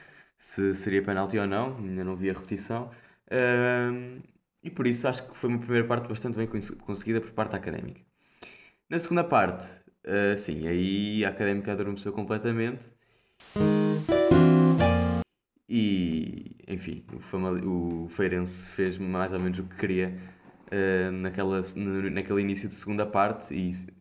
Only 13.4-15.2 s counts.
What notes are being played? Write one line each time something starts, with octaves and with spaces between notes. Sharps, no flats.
D#3 G#3
E4 F#4 D5
E3 C4 D4 F4 F#4
F2 F3 A#3 C4 D5 G#5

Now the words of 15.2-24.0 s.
e, enfim, o, o Feirense fez mais ou menos o que queria uh, naquela, naquele início de segunda parte e